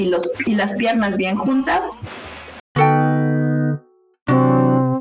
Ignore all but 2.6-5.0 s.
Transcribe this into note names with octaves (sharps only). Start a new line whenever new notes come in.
D3 B3 D#4 F#4 A4 G5
C3 E3 F#3 C4 D4 F#4